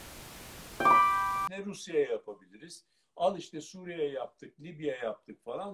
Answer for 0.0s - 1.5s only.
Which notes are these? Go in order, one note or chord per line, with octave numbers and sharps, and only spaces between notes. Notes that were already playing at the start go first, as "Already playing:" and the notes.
G5
D6
B5